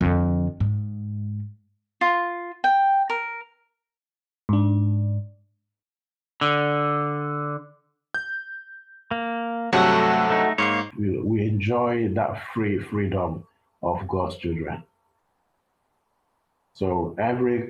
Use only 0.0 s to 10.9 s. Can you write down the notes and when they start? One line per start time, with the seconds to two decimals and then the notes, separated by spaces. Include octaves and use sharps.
0.01 F2 D3
0.60 G#2
2.01 F4
2.64 G5
3.10 A#4
4.49 G#2 D4
6.41 D3
8.14 G6
9.11 A#3
9.73 G2 C3 F#3 A3 F#4 A4 F#5
10.30 A3 D#4
10.58 G#2 A#3 C#5 C7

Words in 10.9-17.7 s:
We, we enjoy that free freedom of God's children. So every